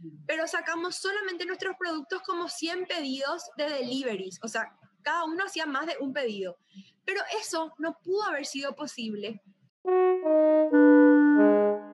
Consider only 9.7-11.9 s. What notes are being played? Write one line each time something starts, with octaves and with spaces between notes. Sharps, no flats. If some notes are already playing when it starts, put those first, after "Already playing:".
F#4
D#4
D4 B4
G#3